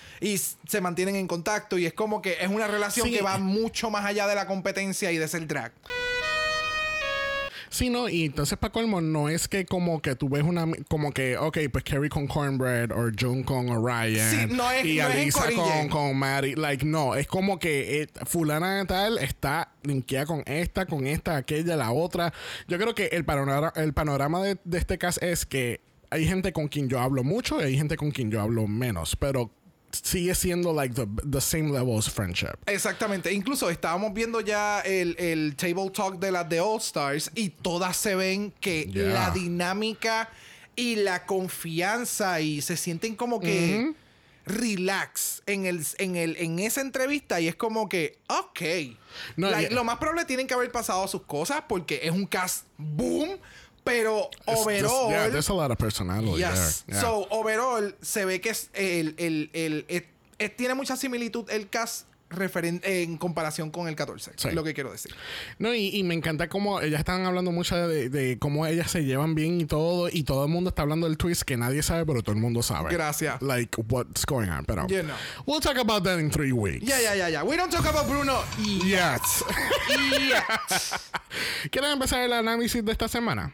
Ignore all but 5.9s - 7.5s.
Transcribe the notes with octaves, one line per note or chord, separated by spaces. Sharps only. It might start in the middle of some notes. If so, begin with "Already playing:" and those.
Already playing: B4
D#5
D#5
C#5